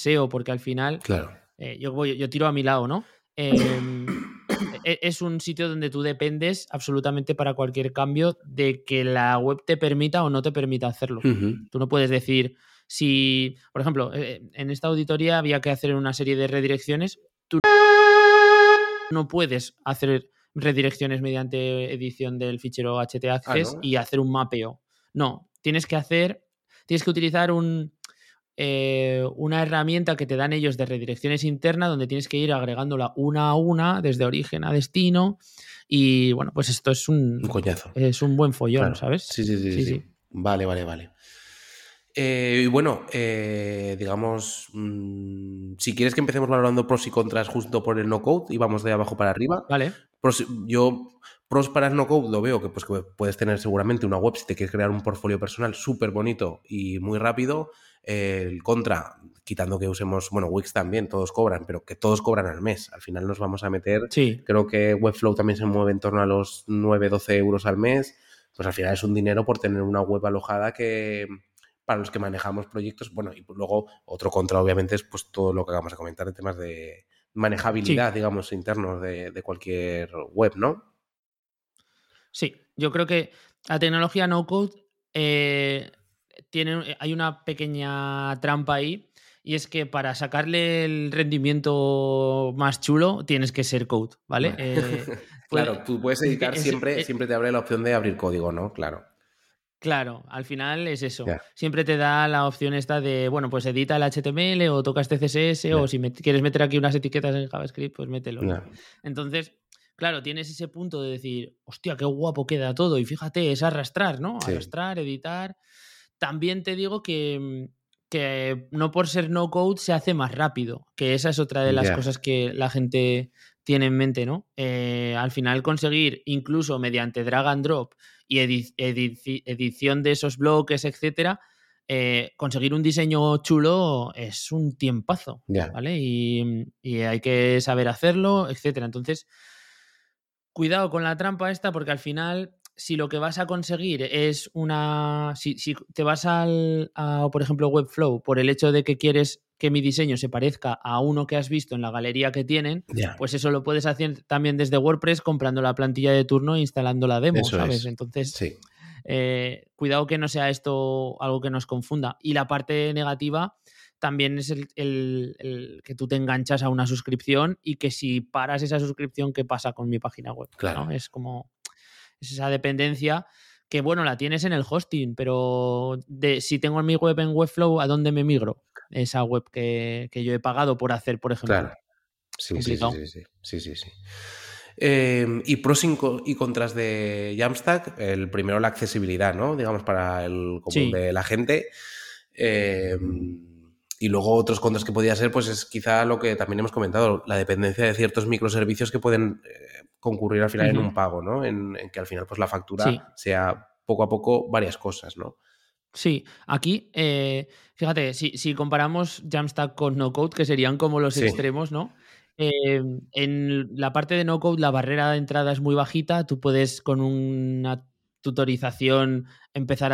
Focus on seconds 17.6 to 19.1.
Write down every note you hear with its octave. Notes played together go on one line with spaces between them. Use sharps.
G#4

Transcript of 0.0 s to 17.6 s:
SEO, porque al final, claro. Eh, yo, voy, yo tiro a mi lado, ¿no? Eh, e-, es un sitio donde tú dependes absolutamente para cualquier cambio de que la web te permita o no te permita hacerlo. Tú no puedes decir si, por ejemplo, eh, en esta auditoría había que hacer una serie de redirecciones, tú